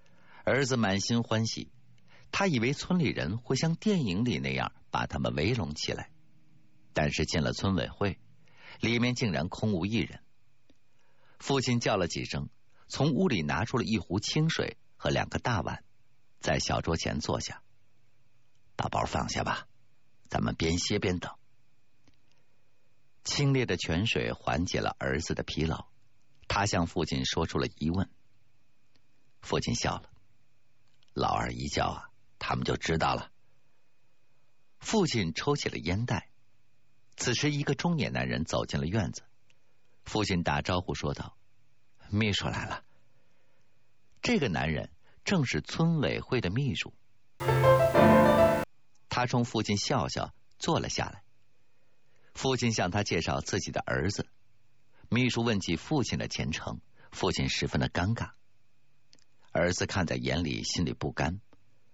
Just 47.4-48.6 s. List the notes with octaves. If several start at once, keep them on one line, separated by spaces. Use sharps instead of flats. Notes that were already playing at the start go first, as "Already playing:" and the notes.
Already playing: F2 C3
A4
C5
E5
G1 G2 F3 A3 D5
C5
D5
E5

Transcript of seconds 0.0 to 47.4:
儿子满心欢喜，他以为村里人会像电影里那样把他们围拢起来，但是进了村委会，里面竟然空无一人。父亲叫了几声，从屋里拿出了一壶清水和两个大碗，在小桌前坐下。把包放下吧，咱们边歇边等。清冽的泉水缓解了儿子的疲劳，他向父亲说出了疑问。父亲笑了，老二一叫啊，他们就知道了。父亲抽起了烟袋。此时，一个中年男人走进了院子。父亲打招呼说道：“秘书来了。”这个男人正是村委会的秘书。